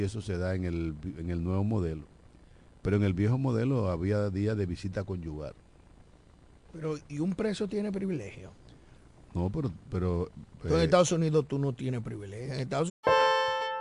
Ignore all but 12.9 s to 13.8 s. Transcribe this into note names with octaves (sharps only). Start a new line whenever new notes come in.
A4 C5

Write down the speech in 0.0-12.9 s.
eso se da en el, en el nuevo modelo, pero en el viejo modelo había días de visita conyugal. Pero, ¿y un preso tiene privilegio? No, pero... pero en eh, Estados Unidos tú no tienes privilegio. En Estados